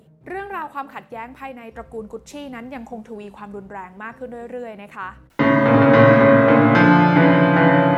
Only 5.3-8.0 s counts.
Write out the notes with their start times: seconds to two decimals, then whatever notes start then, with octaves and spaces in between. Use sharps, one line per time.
5.39 A2 C#3
5.66 A#2
5.74 C#3
5.82 A#2
5.93 A2 C#3
6.21 A2 C#3
6.48 A#2 D3
6.75 D3 F3
7.16 C#3 E3
7.56 C#3 E3